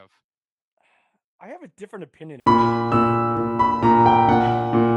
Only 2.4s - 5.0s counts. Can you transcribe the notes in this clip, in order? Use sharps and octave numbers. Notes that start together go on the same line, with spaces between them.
A#2 B5
A#2 E6
A#2
B5
A#2 A#5
G5
A#2 F#5
A#2